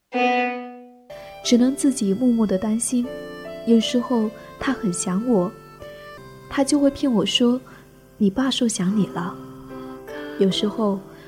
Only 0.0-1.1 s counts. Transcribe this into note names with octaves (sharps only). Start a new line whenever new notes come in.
B3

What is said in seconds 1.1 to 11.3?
只能自己默默的担心。有时候他很想我，他就会骗我说：“你爸说想你了。”有时候